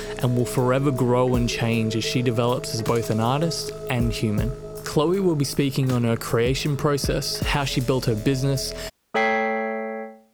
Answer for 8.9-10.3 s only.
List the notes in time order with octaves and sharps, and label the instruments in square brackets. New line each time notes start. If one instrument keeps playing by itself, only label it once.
[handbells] A3 A4 C#5 G5 B6 C7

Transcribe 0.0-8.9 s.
and will forever grow and change as she develops as both an artist and human. Chloe will be speaking on her creation process, how she built her business,